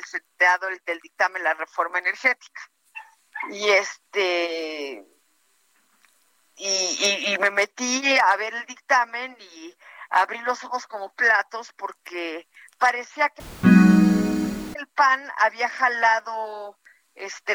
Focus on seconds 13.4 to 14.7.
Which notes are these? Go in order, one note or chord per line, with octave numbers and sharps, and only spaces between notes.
F#3 G#3 B3 D#4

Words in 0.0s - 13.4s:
Senado el, del dictamen la reforma energética. Y este y, y, me metí a ver el dictamen y abrí los ojos como platos porque parecía que